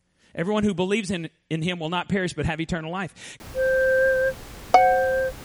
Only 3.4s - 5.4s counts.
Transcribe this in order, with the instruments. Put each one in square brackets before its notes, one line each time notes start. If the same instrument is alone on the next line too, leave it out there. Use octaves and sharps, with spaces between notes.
[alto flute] C5
[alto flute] C5 [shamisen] F#5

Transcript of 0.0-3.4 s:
Everyone who believes in, in him will not perish but have eternal life.